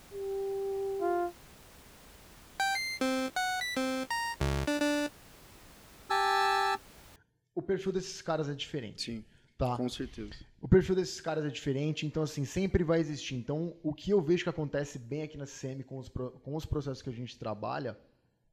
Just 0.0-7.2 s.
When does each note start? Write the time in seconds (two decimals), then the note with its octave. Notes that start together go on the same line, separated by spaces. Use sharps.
0.14 G4
1.01 F4
2.60 G5
2.75 C7
3.01 C4
3.36 F#5
3.61 B6
3.77 C4
4.11 A#5
4.40 C#2
4.67 D4
4.81 D4
6.10 G4 G#5 A5 E6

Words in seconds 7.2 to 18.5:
o perfil desses caras é diferente. Sim. Tá. Com certeza. O perfil desses caras é diferente, então assim, sempre vai existir. Então, o que eu vejo que acontece bem aqui na CCM com os, com os processos que a gente trabalha